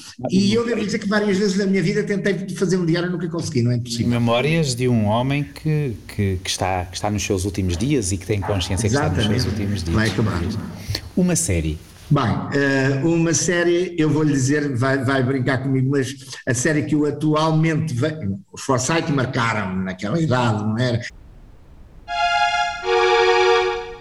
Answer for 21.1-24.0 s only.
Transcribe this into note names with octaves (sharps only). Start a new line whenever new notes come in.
F5 G#5 F6
F#4 A#4 G#5 D6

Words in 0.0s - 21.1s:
E eu devo dizer que várias vezes na minha vida tentei fazer um diário e nunca consegui, não é possível. Memórias de um homem que, que, que, está, que está nos seus últimos dias e que tem consciência Exatamente. que está nos seus últimos dias. Vai acabar. Uma série. Bem, eh, uma série, eu vou lhe dizer, vai, vai brincar comigo, mas a série que eu atualmente vejo, os Forsyth marcaram naquela idade, não era?